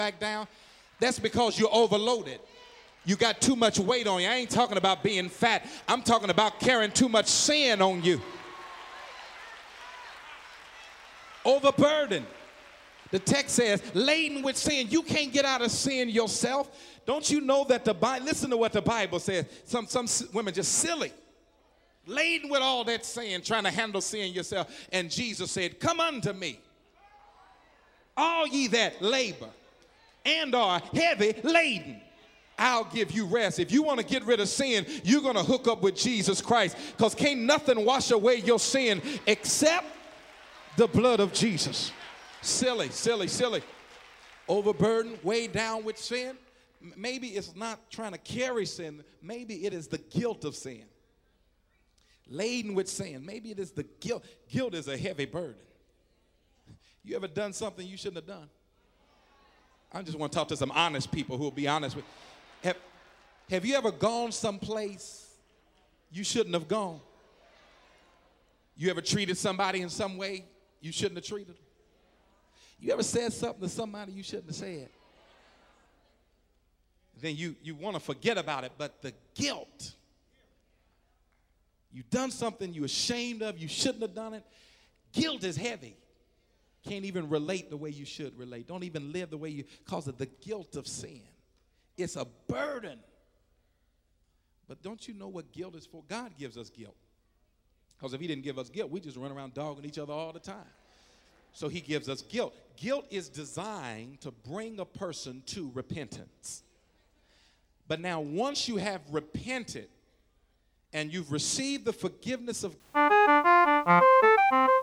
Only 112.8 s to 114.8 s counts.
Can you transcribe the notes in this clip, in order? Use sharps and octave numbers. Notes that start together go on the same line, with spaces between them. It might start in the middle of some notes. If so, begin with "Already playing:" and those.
D4
G#4
D4
F4
D4
F3
C5
A4
G5
C4
C5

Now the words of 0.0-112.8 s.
back down. That's because you're overloaded. You got too much weight on you. I ain't talking about being fat, I'm talking about carrying too much sin on you. Overburdened. The text says, laden with sin. You can't get out of sin yourself. Don't you know that the Bible, listen to what the Bible says. Some, some women just silly laden with all that sin, trying to handle sin yourself. And Jesus said, Come unto me, all ye that labor and are heavy laden. I'll give you rest. If you want to get rid of sin, you're going to hook up with Jesus Christ because can't nothing wash away your sin except the blood of Jesus. Silly, silly, silly. Overburdened, weighed down with sin. Maybe it's not trying to carry sin, maybe it is the guilt of sin laden with sin. Maybe it is the guilt. Guilt is a heavy burden. You ever done something you shouldn't have done? I just want to talk to some honest people who will be honest with. Have, have you ever gone someplace you shouldn't have gone? You ever treated somebody in some way you shouldn't have treated? You ever said something to somebody you shouldn't have said? Then you, you want to forget about it, but the guilt You've done something you're ashamed of, you shouldn't have done it. Guilt is heavy. Can't even relate the way you should relate. Don't even live the way you, because of the guilt of sin. It's a burden. But don't you know what guilt is for? God gives us guilt. Because if He didn't give us guilt, we just run around dogging each other all the time. So He gives us guilt. Guilt is designed to bring a person to repentance. But now, once you have repented, and you've received the forgiveness of